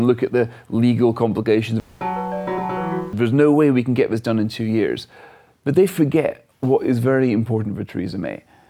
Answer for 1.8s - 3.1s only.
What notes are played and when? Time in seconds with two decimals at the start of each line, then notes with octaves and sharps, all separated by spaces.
2.01 F#3 A5
2.16 B4
2.32 D5
2.47 F#3 F#4
2.58 F#3
2.61 A5
2.69 F#3
2.77 E3 B4
2.92 F#4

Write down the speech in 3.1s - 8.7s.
There's no way we can get this done in two years." But they forget what is very important for Theresa May.